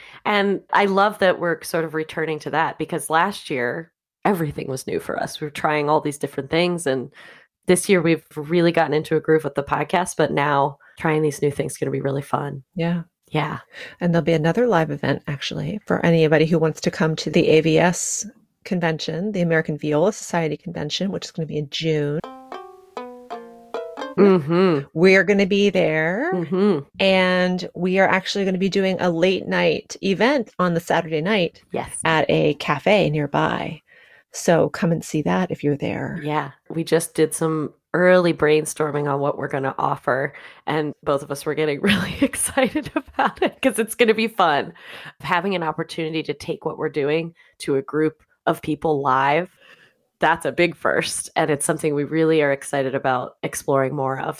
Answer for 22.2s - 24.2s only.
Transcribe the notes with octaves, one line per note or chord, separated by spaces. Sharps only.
C4
F#4 G4
B3
F3 A#3 F4
A#4 B4 E5
C#4 D4 C5